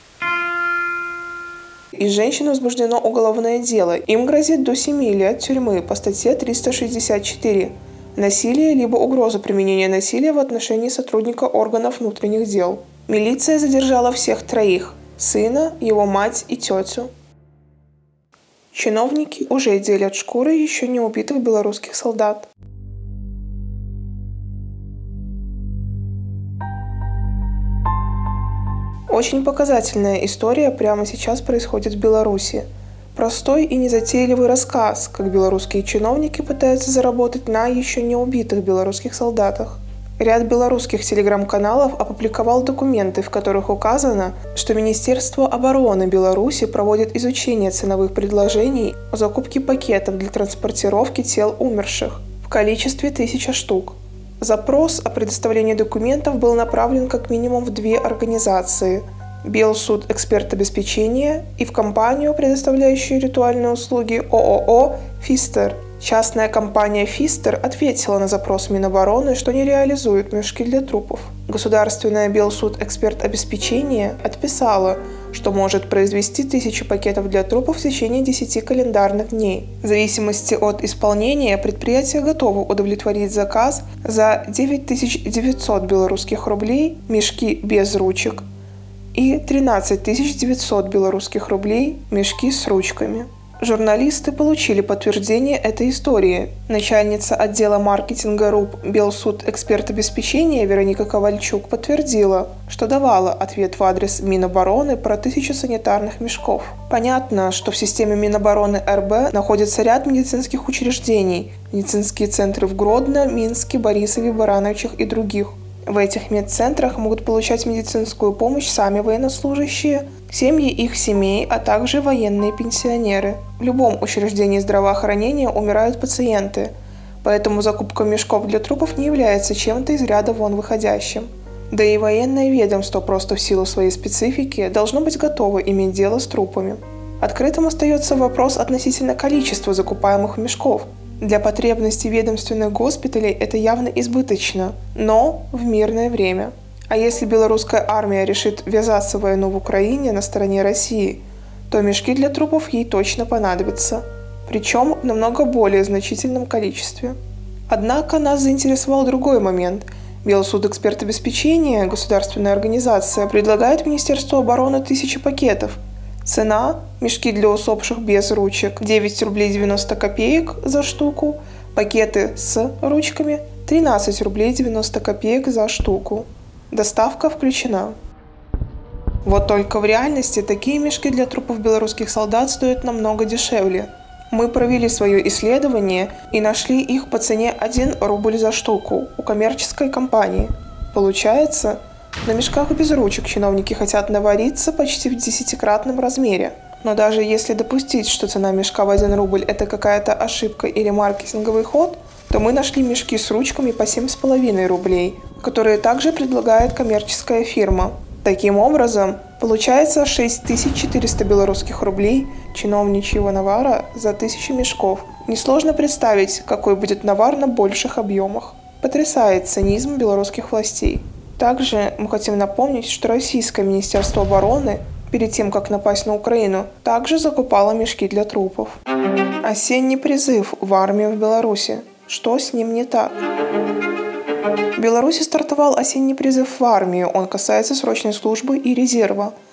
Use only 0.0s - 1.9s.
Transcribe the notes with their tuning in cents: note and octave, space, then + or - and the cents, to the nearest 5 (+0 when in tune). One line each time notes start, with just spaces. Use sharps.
F4 -10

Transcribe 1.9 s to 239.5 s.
из женщин возбуждено уголовное дело. Им грозит до 7 лет тюрьмы по статье 364 насилие либо угроза применения насилия в отношении сотрудника органов внутренних дел. Милиция задержала всех троих– сына, его мать и тетю. Чиновники уже делят шкуры еще не убитых белорусских солдат. Очень показательная история прямо сейчас происходит в Беларуси. Простой и незатейливый рассказ, как белорусские чиновники пытаются заработать на еще не убитых белорусских солдатах. Ряд белорусских телеграм-каналов опубликовал документы, в которых указано, что Министерство обороны Беларуси проводит изучение ценовых предложений о закупке пакетов для транспортировки тел умерших в количестве тысяча штук. Запрос о предоставлении документов был направлен как минимум в две организации– Белсуд эксперт обеспечения и в компанию, предоставляющую ритуальные услуги ООО «Фистер». Частная компания «Фистер» ответила на запрос Минобороны, что не реализует мешки для трупов. Государственная Белсуд эксперт обеспечения отписала, что может произвести тысячи пакетов для трупов в течение 10 календарных дней. В зависимости от исполнения предприятие готово удовлетворить заказ за 9900 белорусских рублей, мешки без ручек, и 13 900 белорусских рублей мешки с ручками. Журналисты получили подтверждение этой истории. Начальница отдела маркетинга РУП Белсуд эксперт обеспечения Вероника Ковальчук подтвердила, что давала ответ в адрес Минобороны про тысячу санитарных мешков. Понятно, что в системе Минобороны РБ находится ряд медицинских учреждений, медицинские центры в Гродно, Минске, Борисове, Барановичах и других. В этих медцентрах могут получать медицинскую помощь сами военнослужащие, семьи их семей, а также военные пенсионеры. В любом учреждении здравоохранения умирают пациенты, поэтому закупка мешков для трупов не является чем-то из ряда вон выходящим. Да и военное ведомство просто в силу своей специфики должно быть готово иметь дело с трупами. Открытым остается вопрос относительно количества закупаемых мешков– Для потребностей ведомственных госпиталей это явно избыточно, но в мирное время. А если белорусская армия решит ввязаться в войну в Украине на стороне России, то мешки для трупов ей точно понадобятся. Причем в намного более значительном количестве. Однако нас заинтересовал другой момент. Белсудэкспертобеспечения, государственная организация, предлагает Министерству обороны тысячи пакетов. Цена– мешки для усопших без ручек– 9 рублей 90 копеек за штуку, пакеты с ручками– 13 рублей 90 копеек за штуку. Доставка включена. Вот только в реальности такие мешки для трупов белорусских солдат стоят намного дешевле. Мы провели свое исследование и нашли их по цене 1 рубль за штуку у коммерческой компании. Получается, на мешках без ручек чиновники хотят навариться почти в десятикратном размере. Но даже если допустить, что цена мешка в 1 рубль– это какая-то ошибка или маркетинговый ход, то мы нашли мешки с ручками по 7,5 рублей, которые также предлагает коммерческая фирма. Таким образом, получается 6400 белорусских рублей чиновничьего навара за 1000 мешков. Несложно представить, какой будет навар на больших объемах. Потрясает цинизм белорусских властей. Также мы хотим напомнить, что Российское Министерство обороны перед тем, как напасть на Украину, также закупало мешки для трупов. Осенний призыв в армию в Беларуси. Что с ним не так? В Беларуси стартовал осенний призыв в армию. Он касается срочной службы и резерва.